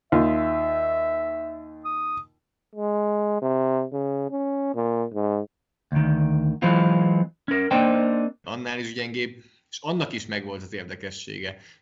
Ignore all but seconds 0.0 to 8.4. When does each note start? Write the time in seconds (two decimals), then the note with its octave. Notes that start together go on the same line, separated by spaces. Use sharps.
0.12 D#2 F4 E5
1.85 D#6
2.75 G#3
3.42 C3
3.93 C#3
4.30 C#4
4.75 A#2
5.14 G#2
5.92 D2 D#3
6.62 E3 F#3 G#3 C4 F4
7.48 C#4 A#4
7.71 A#3 C4 D4 D#4 C5 G5